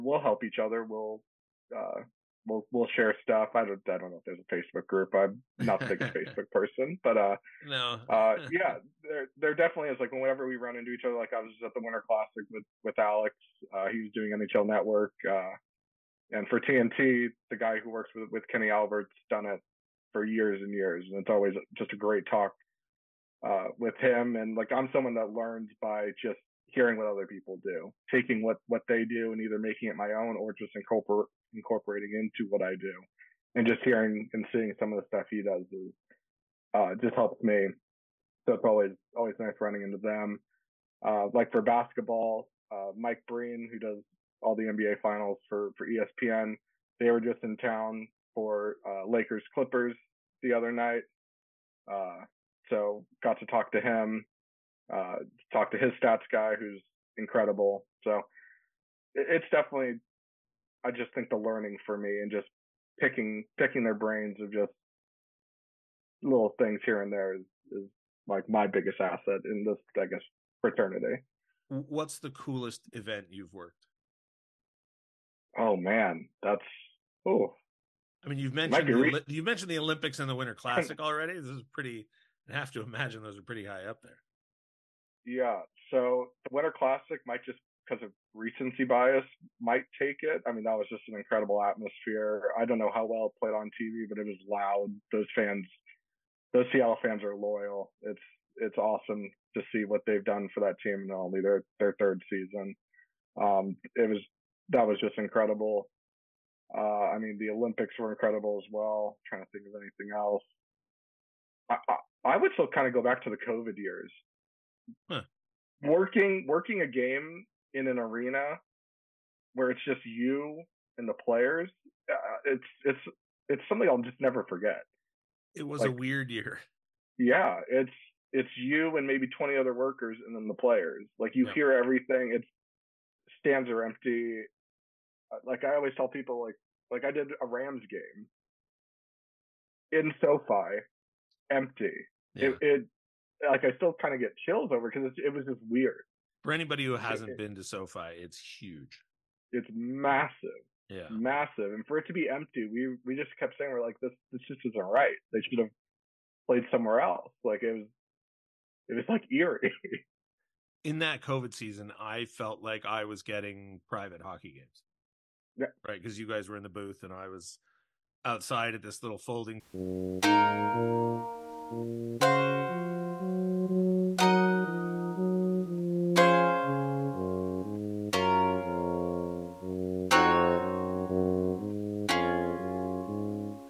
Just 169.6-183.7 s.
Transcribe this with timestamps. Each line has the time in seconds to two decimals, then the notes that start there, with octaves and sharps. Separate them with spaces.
169.74 F#2
170.23 G#2 A#3 D#4 A#4
170.73 A#2
171.71 A#2
172.20 C#3 F#4 C5 F5
172.70 F3
173.20 F#3
173.69 F#3
174.18 F#3 D#4 A#4 D#5 F#5
174.67 F3
175.17 F#3
175.67 F3
176.16 C#4 G#4 C5 F5
176.65 C#3
177.15 F#2
177.64 G#2
178.13 F#2 C#4 F4 A#4
178.63 F2
179.62 F#2
180.11 F2 C4 D#4 F#4 C#5
180.61 F#2
181.09 F#2
181.60 G#2
182.09 F2 C#4 F4 G#4
182.58 F#2
183.08 G#2